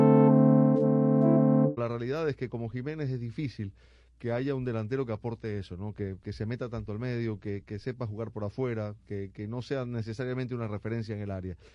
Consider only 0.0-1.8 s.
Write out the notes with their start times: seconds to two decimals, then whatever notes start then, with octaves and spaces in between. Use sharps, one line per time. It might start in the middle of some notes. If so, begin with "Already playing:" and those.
Already playing: D3 A3 C4 A4
0.78 D3 A3 C4
1.22 E4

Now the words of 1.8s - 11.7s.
la realidad es que como Jiménez es difícil que haya un delantero que aporte eso, ¿no? Que, que se meta tanto al medio, que, que sepa jugar por afuera, que, que, no sea necesariamente una referencia en el área.